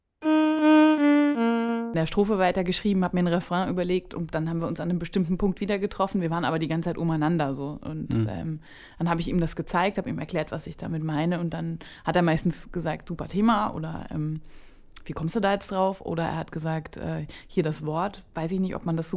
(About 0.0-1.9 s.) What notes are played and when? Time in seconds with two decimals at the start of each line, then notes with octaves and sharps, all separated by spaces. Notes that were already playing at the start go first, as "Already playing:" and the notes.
0.24 D#4
0.62 D#4
1.00 D4
1.38 A#3